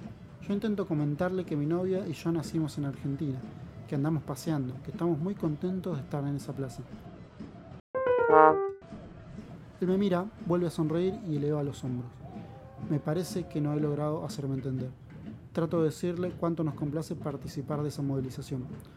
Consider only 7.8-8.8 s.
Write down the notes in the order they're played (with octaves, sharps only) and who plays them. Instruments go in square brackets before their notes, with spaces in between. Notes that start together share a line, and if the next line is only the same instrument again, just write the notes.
[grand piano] C5
B4
A#4
[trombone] D#3 [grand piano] A4
[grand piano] G4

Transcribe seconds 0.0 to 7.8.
Yo intento comentarle que mi novia y yo nacimos en Argentina, que andamos paseando, que estamos muy contentos de estar en esa plaza.